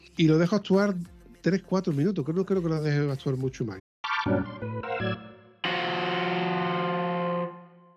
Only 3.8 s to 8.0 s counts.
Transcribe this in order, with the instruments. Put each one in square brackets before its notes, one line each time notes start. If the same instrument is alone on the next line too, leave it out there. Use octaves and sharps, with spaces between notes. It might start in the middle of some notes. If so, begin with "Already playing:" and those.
[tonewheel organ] A5 B5 C#6 D6 F6 G6
G2 A#2 F#3 C#4 D4
C6
A2 B4
A#4 C5 F5 F#5 E6
A2 F#3 D5 E6 G#6
[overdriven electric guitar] F3 F#4